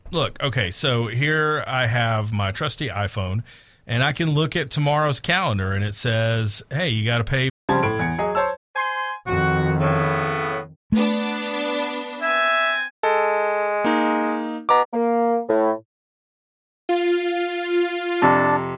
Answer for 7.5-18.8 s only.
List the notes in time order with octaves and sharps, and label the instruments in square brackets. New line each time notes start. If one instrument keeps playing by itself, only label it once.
[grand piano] C#3 F3 G3 C4 A5 G#6
A2 G#6 D7
E2 G#6 C#7
F#3 G#4 D#5
C5 C#5 A5 E6
[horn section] C5 G#5 C6
[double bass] F2 D#3 [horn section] F#4
[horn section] A2 C#3 B3
[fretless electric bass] A3 [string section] B3 D4
[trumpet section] C4 G#5 [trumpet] E5
[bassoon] G#3 [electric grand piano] A4
[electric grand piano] A#3 D#4
[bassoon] B2 [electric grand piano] A#5 D6
[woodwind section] A#3
A2
[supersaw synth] F4
[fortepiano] F2 C3 [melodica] D4 A5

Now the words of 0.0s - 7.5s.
Look, okay, so here I have my trusty iPhone, and I can look at tomorrow's calendar, and it says, "Hey, you got to pay